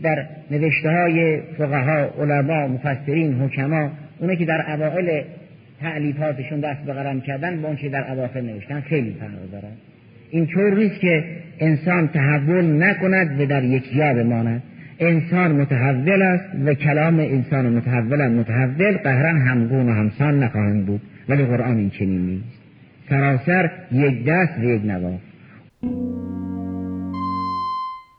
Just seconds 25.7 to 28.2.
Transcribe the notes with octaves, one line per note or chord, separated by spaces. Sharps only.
F#2 A#3 B3
C6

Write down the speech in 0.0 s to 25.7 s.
در نوشته های فقها علما مفسرین حکما اونه که در اوائل تعلیفاتشون دست به قرم کردن با اون در اواخر نوشتن خیلی فرق دارد اینطور نیست که انسان تحول نکند و در یک جا بماند. انسان متحول است و کلام انسان متحول متحول قهرن همگون و همسان نخواهند بود. ولی قرآن این چنین نیست. سراسر یک دست و یک نواف